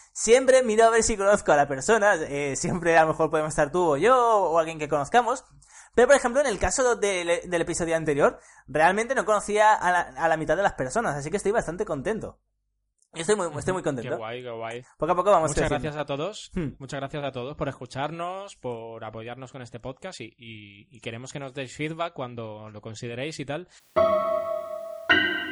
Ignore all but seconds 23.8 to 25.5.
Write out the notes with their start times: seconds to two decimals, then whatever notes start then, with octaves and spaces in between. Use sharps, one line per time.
23.96 D#5 E5 C#6
25.09 F#6 G6 A#6 B6 F7 F#7